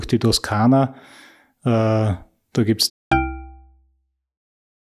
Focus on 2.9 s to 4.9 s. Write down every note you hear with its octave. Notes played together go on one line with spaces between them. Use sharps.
C2 E4 G5 F6 D7